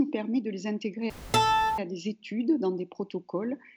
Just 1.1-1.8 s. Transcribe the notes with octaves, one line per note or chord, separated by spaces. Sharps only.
A4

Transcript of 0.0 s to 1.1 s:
nous permet de les intégrer